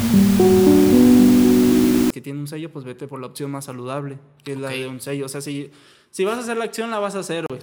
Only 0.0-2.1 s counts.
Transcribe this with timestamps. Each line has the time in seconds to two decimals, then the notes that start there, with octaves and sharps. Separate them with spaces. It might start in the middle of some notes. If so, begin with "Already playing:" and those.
Already playing: A2 A3 A#3
0.14 G3
0.40 F#4
0.67 D4
0.93 B3
1.19 G3
1.45 F#4
1.71 D#4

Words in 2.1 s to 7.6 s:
que tienen un sello, pues vete por la opción más saludable, que es la de un sello. O sea, si si vas a hacer la acción, la vas a hacer, güey.